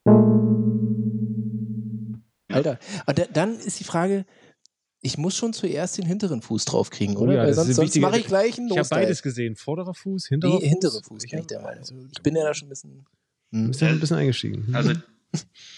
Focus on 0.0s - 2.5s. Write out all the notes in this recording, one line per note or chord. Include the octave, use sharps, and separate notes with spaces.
A#2 G#3 A3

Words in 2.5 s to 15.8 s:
Ne? Alter. Und da, dann ist die Frage, ich muss schon zuerst den hinteren Fuß draufkriegen, Oh oder? ja, Weil sonst, sonst mache ich gleich einen Ich habe beides gesehen. Vorderer Fuß, hinterer Nee, hintere Fuß, Ich bin ich der Meinung. also, Ich bin ja da schon ein bisschen. Hm. bist ja ein bisschen eingestiegen. Also,